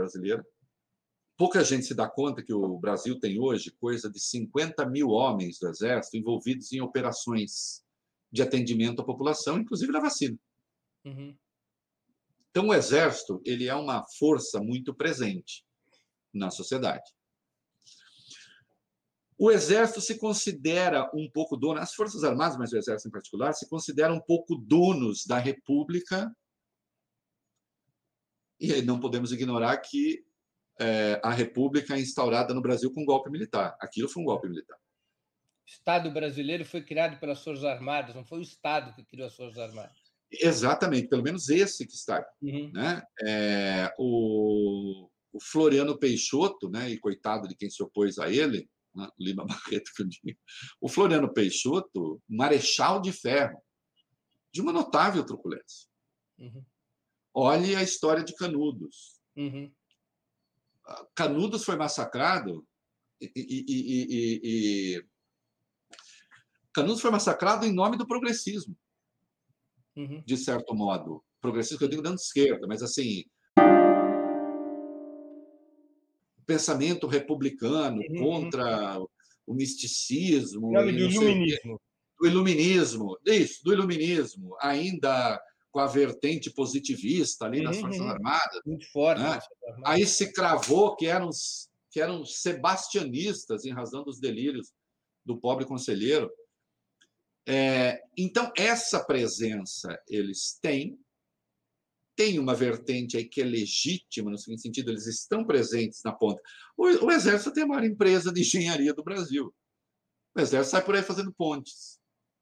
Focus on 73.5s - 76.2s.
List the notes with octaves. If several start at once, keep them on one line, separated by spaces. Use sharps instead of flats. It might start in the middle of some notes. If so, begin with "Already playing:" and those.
D4 D#4 F4 G4